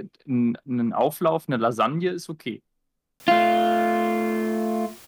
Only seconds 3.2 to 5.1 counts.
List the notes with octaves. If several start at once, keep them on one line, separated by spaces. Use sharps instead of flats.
A3 F4